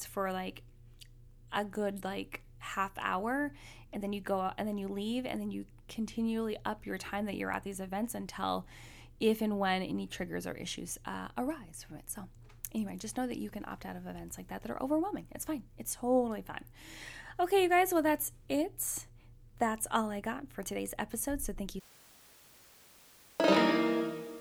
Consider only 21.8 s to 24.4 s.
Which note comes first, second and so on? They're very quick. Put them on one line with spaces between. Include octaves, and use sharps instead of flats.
E4 D#4 G3 E3 A#3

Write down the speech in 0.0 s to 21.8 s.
for like a good like half hour and then you go out and then you leave and then you continually up your time that you're at these events until if and when any triggers or issues uh, arise from it. So Anyway, just know that you can opt out of events like that that are overwhelming. It's fine. It's totally fine. Okay, you guys, well, that's it. That's all I got for today's episode. So, thank you